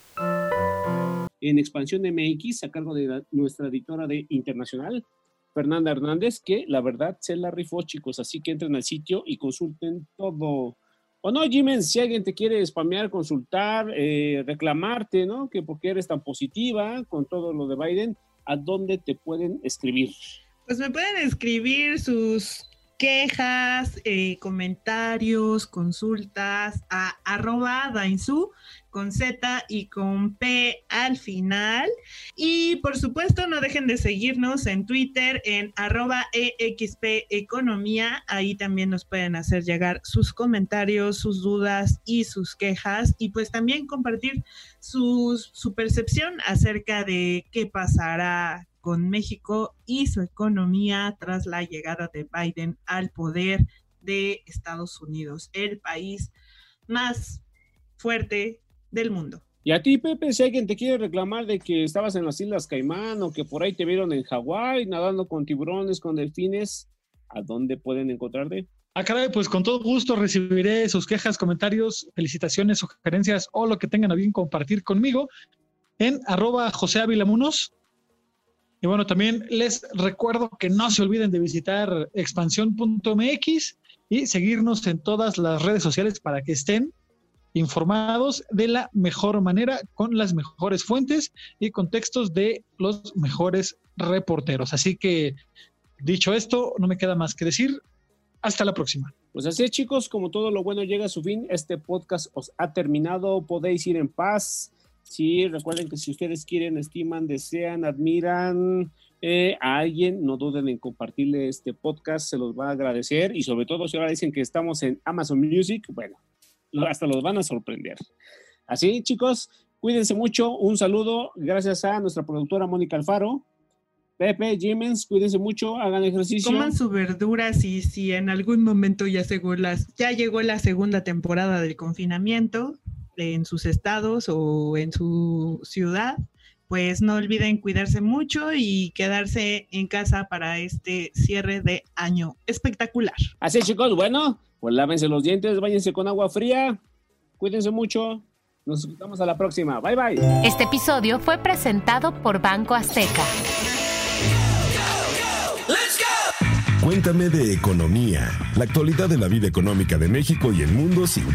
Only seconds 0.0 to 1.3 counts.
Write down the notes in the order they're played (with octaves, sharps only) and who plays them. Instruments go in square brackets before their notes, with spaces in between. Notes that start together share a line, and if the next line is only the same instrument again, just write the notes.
[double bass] F3 [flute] D5 [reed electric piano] E6
[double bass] F#2 [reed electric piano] B4 B5
[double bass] C3 F3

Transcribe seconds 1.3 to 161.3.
en Expansión MX a cargo de nuestra editora de Internacional, Fernanda Hernández, que la verdad se la rifó, chicos. Así que entren al sitio y consulten todo. O no, Jiménez, si alguien te quiere spamear, consultar, eh, reclamarte, ¿no? Que porque eres tan positiva con todo lo de Biden, ¿a dónde te pueden escribir? Pues me pueden escribir sus quejas, eh, comentarios, consultas a arroba dainzu con Z y con P al final. Y por supuesto, no dejen de seguirnos en Twitter en arroba EXP Economía. Ahí también nos pueden hacer llegar sus comentarios, sus dudas y sus quejas. Y pues también compartir su, su percepción acerca de qué pasará con México y su economía tras la llegada de Biden al poder de Estados Unidos, el país más fuerte del mundo. Y a ti, Pepe, si alguien te quiere reclamar de que estabas en las Islas Caimán o que por ahí te vieron en Hawái nadando con tiburones, con delfines, ¿a dónde pueden encontrarte? Ah, caray, pues con todo gusto recibiré sus quejas, comentarios, felicitaciones, sugerencias o lo que tengan a bien compartir conmigo en arroba José Avilamunos. Y bueno, también les recuerdo que no se olviden de visitar expansión.mx y seguirnos en todas las redes sociales para que estén informados de la mejor manera, con las mejores fuentes y contextos de los mejores reporteros. Así que, dicho esto, no me queda más que decir. Hasta la próxima. Pues así es, chicos, como todo lo bueno llega a su fin, este podcast os ha terminado, podéis ir en paz. Sí, recuerden que si ustedes quieren, estiman, desean, admiran eh, a alguien, no duden en compartirle este podcast, se los va a agradecer y sobre todo si ahora dicen que estamos en Amazon Music, bueno, hasta los van a sorprender. Así, chicos, cuídense mucho. Un saludo. Gracias a nuestra productora Mónica Alfaro. Pepe, Jiménez, cuídense mucho, hagan ejercicio. Coman su verdura si, si en algún momento ya, las, ya llegó la segunda temporada del confinamiento en sus estados o en su ciudad, pues no olviden cuidarse mucho y quedarse en casa para este cierre de año espectacular. Así chicos, bueno, pues lávense los dientes, váyanse con agua fría, cuídense mucho. Nos vemos a la próxima. Bye bye. Este episodio fue presentado por Banco Azteca. Cuéntame de economía, la actualidad de la vida económica de México y el mundo sin